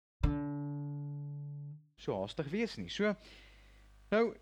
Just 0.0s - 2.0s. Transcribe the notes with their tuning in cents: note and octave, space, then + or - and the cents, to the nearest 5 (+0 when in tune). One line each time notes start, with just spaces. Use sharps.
D3 -30